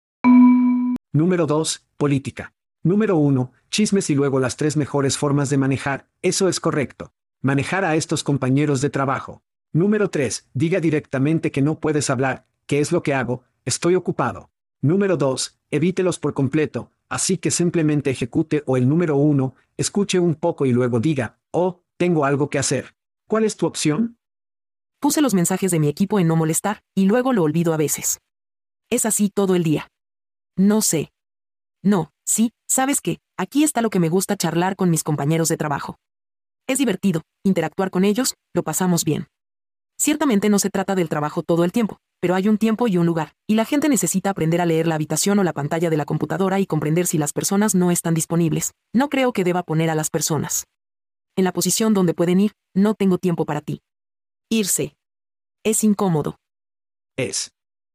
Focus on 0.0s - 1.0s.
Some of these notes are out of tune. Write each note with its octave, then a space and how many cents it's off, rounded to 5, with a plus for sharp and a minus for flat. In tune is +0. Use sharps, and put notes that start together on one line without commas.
B3 +10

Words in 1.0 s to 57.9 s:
Número 2. Política. Número 1. Chismes y luego las tres mejores formas de manejar, eso es correcto. Manejar a estos compañeros de trabajo. Número 3. Diga directamente que no puedes hablar, ¿qué es lo que hago? Estoy ocupado. Número 2. Evítelos por completo, así que simplemente ejecute o el número 1, escuche un poco y luego diga, oh, tengo algo que hacer. ¿Cuál es tu opción? Puse los mensajes de mi equipo en no molestar, y luego lo olvido a veces. Es así todo el día. No sé. No, sí, sabes qué, aquí está lo que me gusta charlar con mis compañeros de trabajo. Es divertido, interactuar con ellos, lo pasamos bien. Ciertamente no se trata del trabajo todo el tiempo, pero hay un tiempo y un lugar, y la gente necesita aprender a leer la habitación o la pantalla de la computadora y comprender si las personas no están disponibles. No creo que deba poner a las personas en la posición donde pueden ir, no tengo tiempo para ti. Irse. Es incómodo. Es.